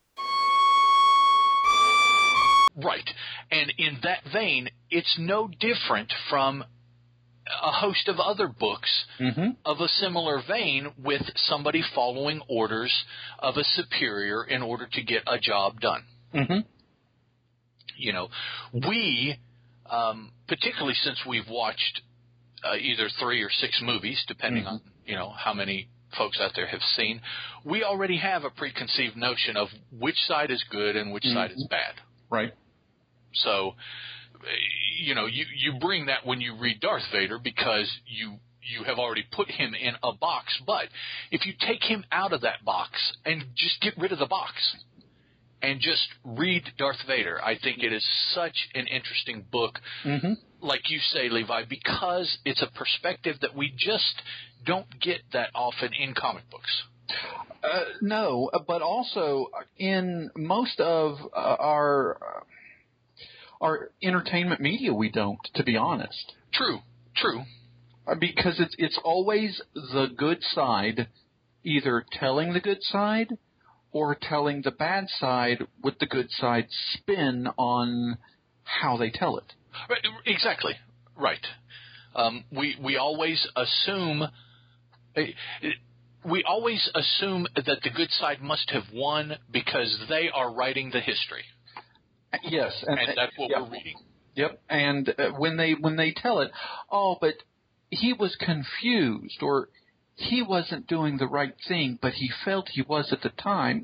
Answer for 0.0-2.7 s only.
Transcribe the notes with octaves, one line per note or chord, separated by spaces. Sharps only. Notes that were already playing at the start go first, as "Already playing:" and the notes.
C#6
D6
C#6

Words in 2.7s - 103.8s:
Right. And in that vein, it's no different from a host of other books Mm-hmm. of a similar vein with somebody following orders of a superior in order to get a job done. Mm-hmm. You know, we, um, particularly since we've watched uh, either three or six movies, depending Mhm. on you know how many folks out there have seen, we already have a preconceived notion of which side is good and which side is bad. Right. So, you know, you you bring that when you read Darth Vader because you you have already put him in a box. But if you take him out of that box and just get rid of the box and just read Darth Vader, I think it is such an interesting book. Mm-hmm. Like you say, Levi, because it's a perspective that we just don't get that often in comic books. Uh, no, but also in most of uh, our uh, our entertainment media, we don't. To be honest, True, true. Uh, because it's it's always the good side, either telling the good side or telling the bad side with the good side spin on how they tell it. Right, Exactly. Right. Um, we we always assume we always assume that the good side must have won because they are writing the history, Yes, and, and that's what yeah. we're reading. Yep. And uh, when they when they tell it, oh, but he was confused or he wasn't doing the right thing, but he felt he was at the time.